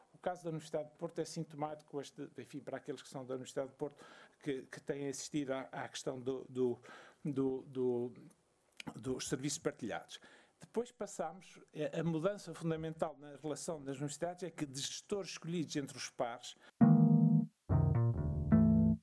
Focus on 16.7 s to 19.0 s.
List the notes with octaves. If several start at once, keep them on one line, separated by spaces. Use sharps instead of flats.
D#3 E3 G#3 A#3
C#2 F#2 C3 D#3
A#2
E1 D2
C#2 G2 E3 A3